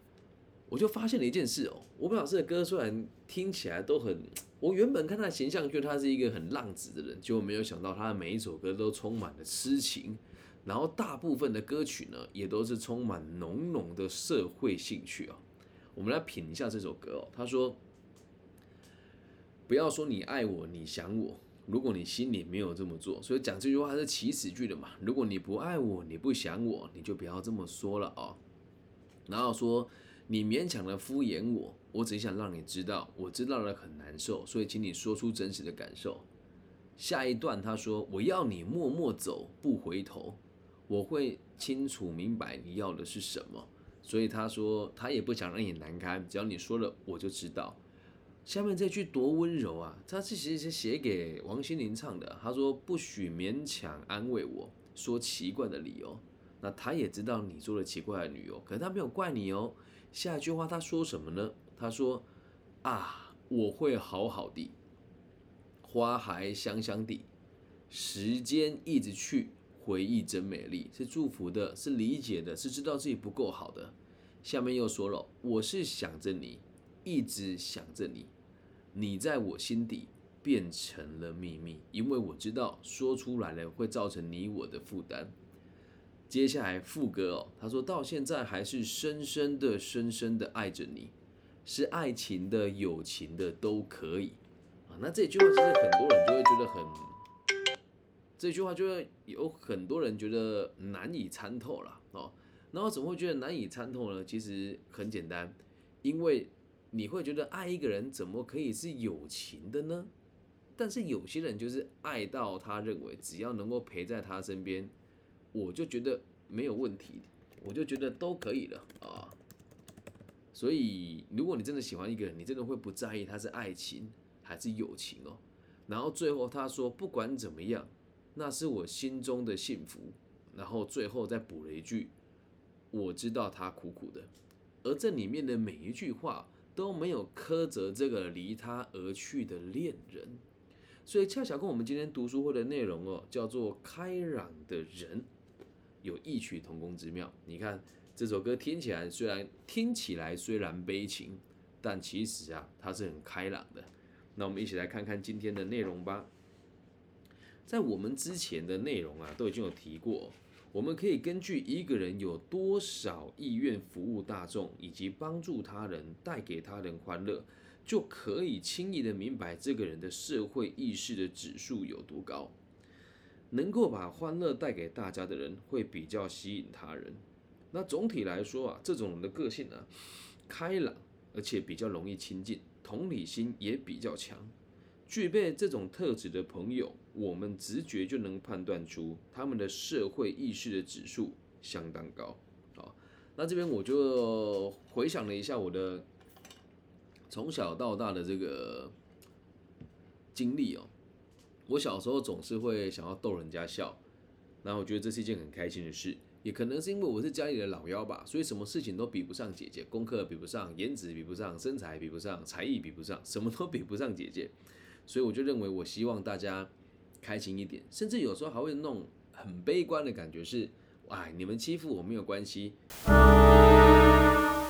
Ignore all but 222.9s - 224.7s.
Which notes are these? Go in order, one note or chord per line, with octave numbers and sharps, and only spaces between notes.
C2 D4 D#4 G#4 A4 E5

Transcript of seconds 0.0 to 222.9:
我就发现了一件事哦。伍佰老师的歌虽然听起来都很，我原本看他的形象，觉得他是一个很浪子的人，结果没有想到他的每一首歌都充满了痴情。然后大部分的歌曲呢，也都是充满浓浓的社会兴趣啊。我们来品一下这首歌哦。他说：“不要说你爱我，你想我，如果你心里没有这么做。”所以讲这句话是起始句的嘛。如果你不爱我，你不想我，你就不要这么说了啊。然后说你勉强的敷衍我，我只想让你知道，我知道了很难受，所以请你说出真实的感受。下一段他说：“我要你默默走，不回头。”我会清楚明白你要的是什么，所以他说他也不想让你难堪，只要你说了我就知道。下面这句多温柔啊！他其实是写给王心凌唱的。他说不许勉强安慰我说奇怪的理由。那他也知道你做了奇怪的理由，可是他没有怪你哦。下一句话他说什么呢？他说啊，我会好好的，花还香香的，时间一直去。回忆真美丽，是祝福的，是理解的，是知道自己不够好的。下面又说了，我是想着你，一直想着你，你在我心底变成了秘密，因为我知道说出来了会造成你我的负担。接下来副歌哦，他说到现在还是深深的、深深的爱着你，是爱情的、友情的都可以啊。那这句话其实很多人就会觉得很。这句话就会有很多人觉得难以参透了哦。然后怎么会觉得难以参透呢？其实很简单，因为你会觉得爱一个人怎么可以是友情的呢？但是有些人就是爱到他认为只要能够陪在他身边，我就觉得没有问题，我就觉得都可以了啊。所以如果你真的喜欢一个人，你真的会不在意他是爱情还是友情哦。然后最后他说，不管怎么样。那是我心中的幸福，然后最后再补了一句：“我知道他苦苦的。”而这里面的每一句话都没有苛责这个离他而去的恋人。所以恰巧跟我们今天读书会的内容哦，叫做开朗的人，有异曲同工之妙。你看这首歌听起来虽然听起来虽然悲情，但其实啊，它是很开朗的。那我们一起来看看今天的内容吧。在我们之前的内容啊，都已经有提过，我们可以根据一个人有多少意愿服务大众，以及帮助他人，带给他人欢乐。就可以轻易的明白这个人的社会意识的指数有多高。能够把欢乐带给大家的人，会比较吸引他人。那总体来说啊，这种人的个性呢，开朗，而且比较容易亲近，同理心也比较强。具备这种特质的朋友，我们直觉就能判断出他们的社会意识的指数相当高。好，那这边我就回想了一下我的。从小到大的这个经历哦，我小时候总是会想要逗人家笑，然后我觉得这是一件很开心的事，也可能是因为我是家里的老幺吧，所以什么事情都比不上姐姐，功课比不上，颜值比不上，身材比不上，才艺比不上，什么都比不上姐姐，所以我就认为我希望大家开心一点，甚至有时候还会弄很悲观的感觉是，哎，你们欺负我没有关系，